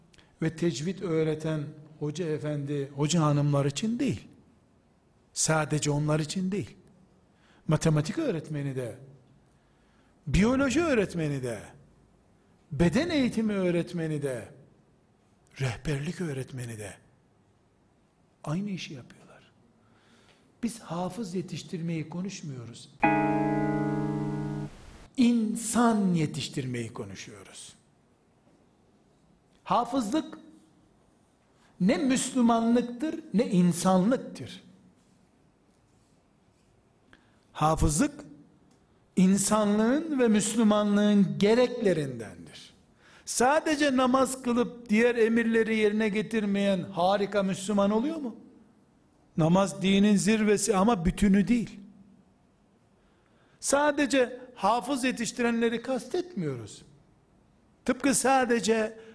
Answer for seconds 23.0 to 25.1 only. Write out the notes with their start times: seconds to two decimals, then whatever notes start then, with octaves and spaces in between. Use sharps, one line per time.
23.03 D3 G#3 D#4 E5 G#5